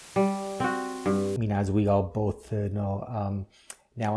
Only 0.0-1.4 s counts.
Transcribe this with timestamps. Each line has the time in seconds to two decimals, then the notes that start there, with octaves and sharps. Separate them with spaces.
0.16 G3
0.60 C4 F#4
1.06 G2